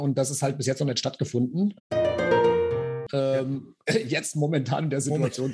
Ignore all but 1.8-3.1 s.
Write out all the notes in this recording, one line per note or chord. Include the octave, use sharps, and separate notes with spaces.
F2 D#5
D5
F3 C5
A#4
F2 A#4
C3